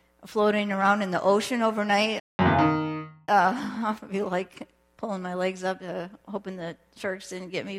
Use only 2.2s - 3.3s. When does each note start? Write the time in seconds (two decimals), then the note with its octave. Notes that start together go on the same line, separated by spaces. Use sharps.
2.39 F#2
2.46 E2
2.52 C#3
2.59 D#3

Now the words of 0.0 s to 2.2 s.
floating around in the ocean overnight.